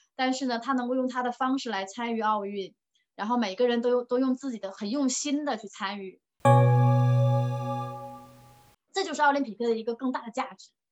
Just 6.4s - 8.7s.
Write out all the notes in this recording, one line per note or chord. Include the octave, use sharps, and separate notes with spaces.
B2 B3 C#5 G#5 D6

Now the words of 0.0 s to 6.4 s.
但是呢，他能够用他的方式来参与奥运，然后每个人都都用自己的很用心的去参与，